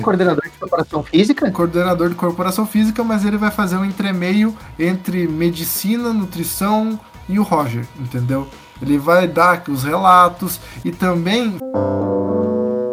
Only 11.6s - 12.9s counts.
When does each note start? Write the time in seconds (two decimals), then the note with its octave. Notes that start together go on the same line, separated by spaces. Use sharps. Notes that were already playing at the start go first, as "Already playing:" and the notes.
Already playing: C4
11.74 G2 C3
12.01 G2 B2
12.28 A3